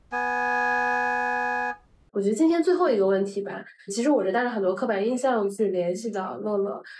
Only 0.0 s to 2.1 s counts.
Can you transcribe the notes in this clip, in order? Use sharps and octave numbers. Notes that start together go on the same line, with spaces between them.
B3 G#5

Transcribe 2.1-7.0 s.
我觉得今天最后一个问题吧，其实我是带着很多刻板印象去联系到乐乐，